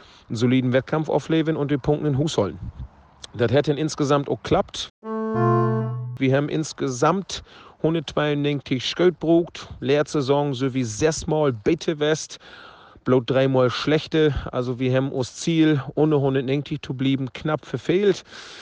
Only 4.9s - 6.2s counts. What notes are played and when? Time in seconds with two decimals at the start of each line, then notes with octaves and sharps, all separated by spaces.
5.04 A3
5.34 B2 F4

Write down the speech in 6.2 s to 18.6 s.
Wir haben insgesamt 192 Sköld brugt, Lehrsaison sowie sechsmal Bitte West, bloß dreimal schlechte. Also wir haben uns Ziel, ohne 190 zu bleiben, knapp verfehlt.